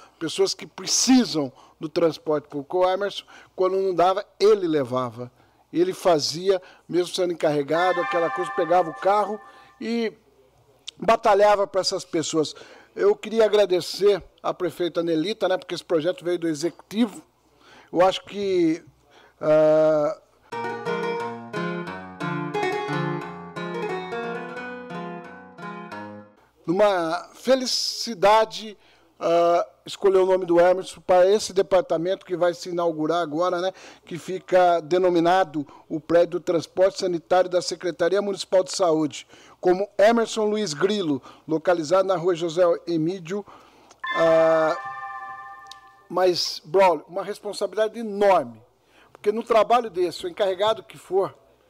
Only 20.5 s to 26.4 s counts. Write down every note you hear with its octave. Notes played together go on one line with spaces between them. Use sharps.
A#2 A#4
F#4
G#4
F3 G#3 A#4
A#4
A#2
F3 G#3
F#2
D3 F3
F#2 G#4
F#4
G#4
D3 F3
F2
F3 G#3
A#4
G#4
F2 F#4
A#3
F3 G#3
B3
A#3
F#2 B3
F3 G#3
F#2
F3 G#3
G#2